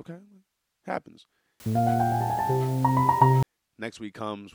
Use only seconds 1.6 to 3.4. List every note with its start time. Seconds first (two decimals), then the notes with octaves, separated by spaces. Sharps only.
1.66 A2
1.75 A#2 F5
1.87 F#5
2.00 G5
2.12 G#5
2.21 A5
2.30 G#5
2.39 A5
2.49 C3
2.85 A#5
2.97 B5
3.09 A#5
3.21 C3 A#5